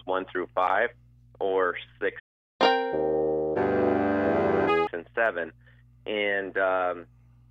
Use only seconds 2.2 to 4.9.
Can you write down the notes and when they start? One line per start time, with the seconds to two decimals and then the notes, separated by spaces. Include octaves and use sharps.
2.61 C4 A#4 G5
2.92 D#2
3.56 D2 G2 B2
4.25 E2
4.67 G#4